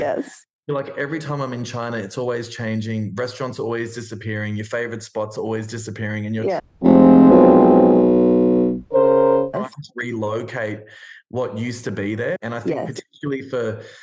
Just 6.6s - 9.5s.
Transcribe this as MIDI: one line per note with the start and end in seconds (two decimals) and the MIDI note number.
6.84 7.27 29
6.84 8.20 53
6.84 8.20 56
6.84 8.20 60
7.30 8.78 35
8.94 9.44 49
8.94 9.44 70
8.94 9.44 72